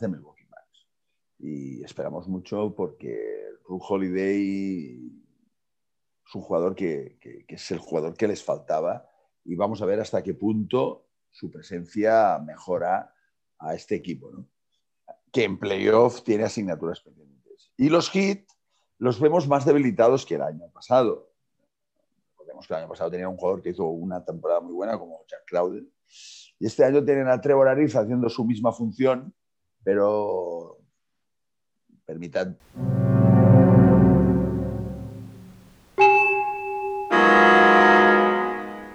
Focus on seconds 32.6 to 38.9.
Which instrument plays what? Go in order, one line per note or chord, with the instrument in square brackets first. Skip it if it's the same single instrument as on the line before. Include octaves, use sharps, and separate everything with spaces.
[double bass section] C#2 A2 C3 F#3
[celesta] G4 G#5 E7
[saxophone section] F#3 G#3 A#3 B3 D#4 F4